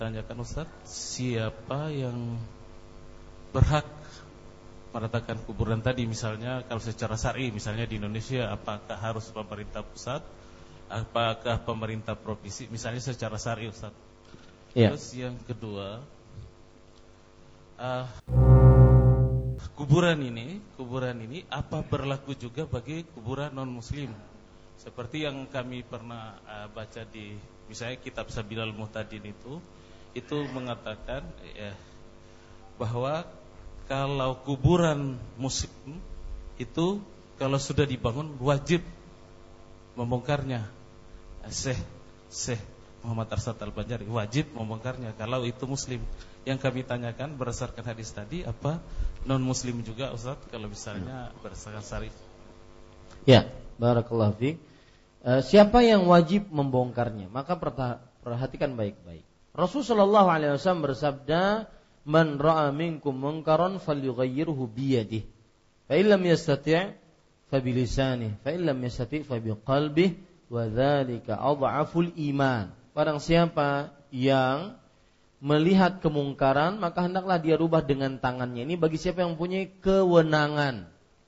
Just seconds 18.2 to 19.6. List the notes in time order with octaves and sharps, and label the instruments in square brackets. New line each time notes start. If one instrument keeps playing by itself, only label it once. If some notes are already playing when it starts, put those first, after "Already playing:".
[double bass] B1 C3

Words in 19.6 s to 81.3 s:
kuburan ini, kuburan ini apa berlaku juga bagi kuburan non muslim? Seperti yang kami pernah uh, baca di misalnya kitab Sabilal Muhtadin itu itu mengatakan ya bahwa kalau kuburan muslim itu kalau sudah dibangun wajib membongkarnya. Syekh Syekh Muhammad Arsad Al-Banjari wajib membongkarnya kalau itu muslim. Yang kami tanyakan berdasarkan hadis tadi apa non muslim juga Ustaz kalau misalnya berdasarkan syarif. Ya, barakallahu fi. E, siapa yang wajib membongkarnya? Maka perhatikan baik-baik. Rasulullah SAW bersabda, "Man ra'a minkum munkaran falyughayyirhu biyadihi. Fa illam yastati' fa bilisanihi, fa illam yastati' fa biqalbihi." Wadzalika adhaful iman. Barang siapa yang melihat kemungkaran maka hendaklah dia rubah dengan tangannya. Ini bagi siapa yang mempunyai kewenangan.